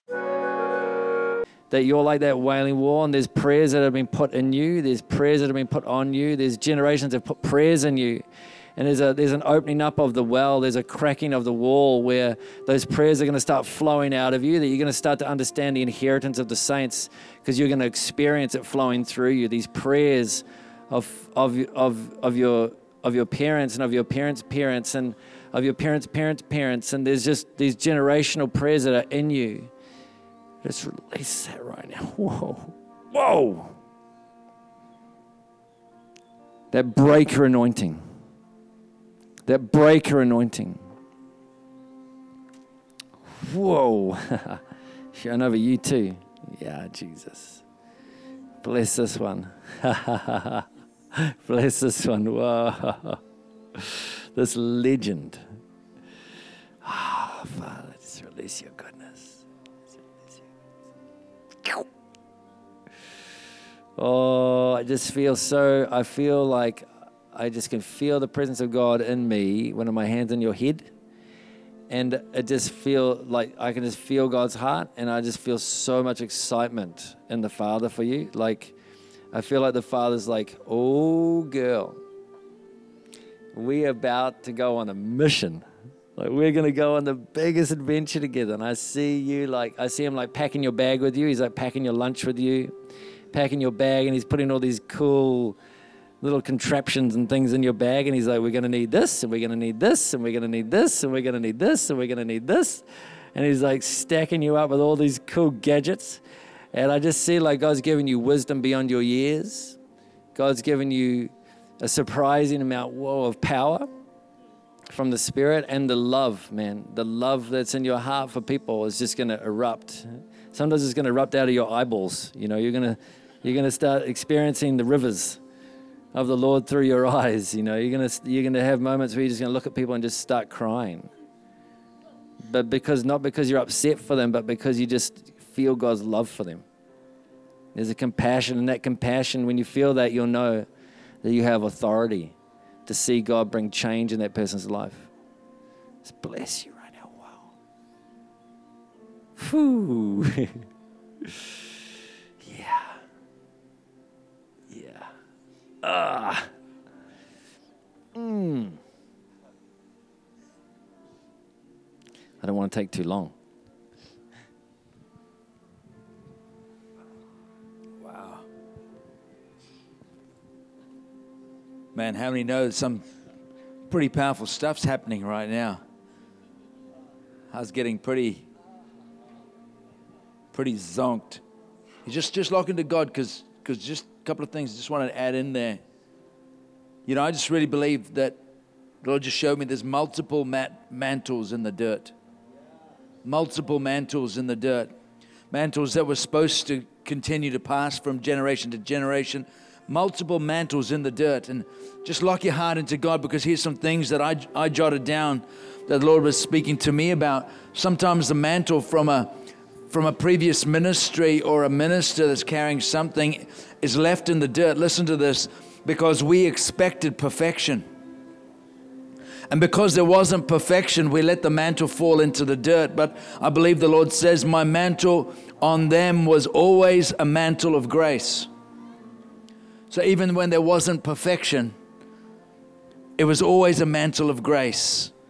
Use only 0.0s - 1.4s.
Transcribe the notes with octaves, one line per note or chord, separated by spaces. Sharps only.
C#3 G3 A#3 C#4 F#4 B4
C#5
B4
A#4
B4
A#4